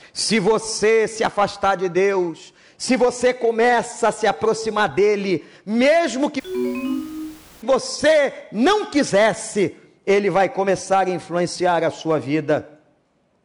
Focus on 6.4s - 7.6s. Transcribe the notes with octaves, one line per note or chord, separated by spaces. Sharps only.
F#4
B3
C#5
C4
D#4